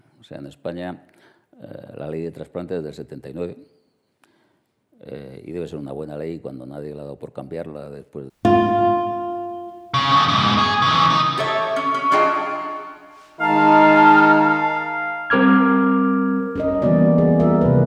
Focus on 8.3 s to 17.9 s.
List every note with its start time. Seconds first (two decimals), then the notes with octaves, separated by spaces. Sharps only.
8.45 F4
9.94 C#3
10.11 F2 C#3
10.28 G#2 B2
10.59 G#4
10.82 C#3 E3
11.10 D#4
11.38 G4 A4 C#5 E5
11.76 C#4
11.94 C#4
12.12 F#3 D4 F4 G#4 D#5 G5
13.41 D#3 G#3 D#4 F5 A5 A#5 F6
15.30 G3 C4 A#4 D6 F6 G#6
16.56 C#4 A#4 D#5
16.82 E3 G3 A#3 B3 F#4 D5
17.18 G#4
17.40 G3 F4 A#4 E5
17.61 C3 D#3 G3 B4